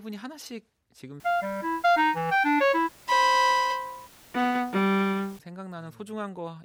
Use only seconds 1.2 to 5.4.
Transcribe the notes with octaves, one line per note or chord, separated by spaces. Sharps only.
F5
G3
E4
F5
D#4
E3
G5
D4
C#5
E4
C5 B5
B3
G3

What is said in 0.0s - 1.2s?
분이 하나씩 지금